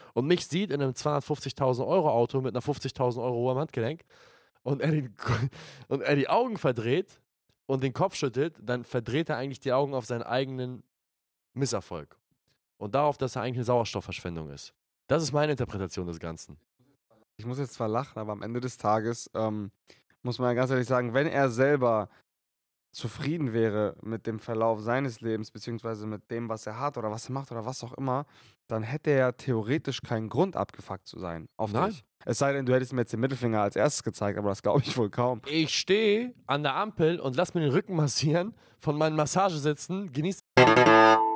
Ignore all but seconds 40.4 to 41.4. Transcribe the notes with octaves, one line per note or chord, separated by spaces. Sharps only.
B2
A2
B2
A2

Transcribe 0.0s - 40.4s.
und mich sieht in einem 250.000 Euro Auto mit einer 50.000 Euro hohem Handgelenk und er, den, und er die Augen verdreht und den Kopf schüttelt, dann verdreht er eigentlich die Augen auf seinen eigenen Misserfolg. Und darauf, dass er eigentlich eine Sauerstoffverschwendung ist. Das ist meine Interpretation des Ganzen. Ich muss jetzt zwar lachen, aber am Ende des Tages ähm, muss man ganz ehrlich sagen, wenn er selber zufrieden wäre mit dem Verlauf seines Lebens, beziehungsweise mit dem, was er hat oder was er macht oder was auch immer, dann hätte er theoretisch keinen Grund abgefuckt zu sein. Auf Nein. dich. Es sei denn, du hättest mir jetzt den Mittelfinger als erstes gezeigt, aber das glaube ich wohl kaum. Ich stehe an der Ampel und lass mir den Rücken massieren, von meinen Massagesitzen, genieße